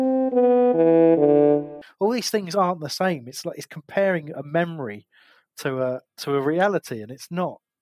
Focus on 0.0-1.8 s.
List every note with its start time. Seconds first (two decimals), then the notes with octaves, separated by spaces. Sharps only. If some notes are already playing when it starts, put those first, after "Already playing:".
Already playing: C4
0.32 B3
0.74 E3
1.17 D3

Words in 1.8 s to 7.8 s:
All these things aren't the same. It's like it's comparing a memory to a to a reality, and it's not.